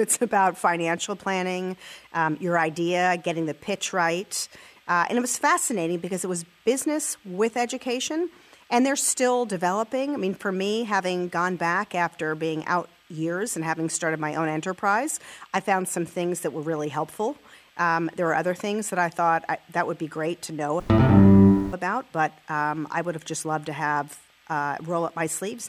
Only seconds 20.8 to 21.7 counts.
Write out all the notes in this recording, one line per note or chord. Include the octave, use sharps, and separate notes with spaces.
A2
C3
G2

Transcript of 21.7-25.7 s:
about, but um, I would have just loved to have uh, roll up my sleeves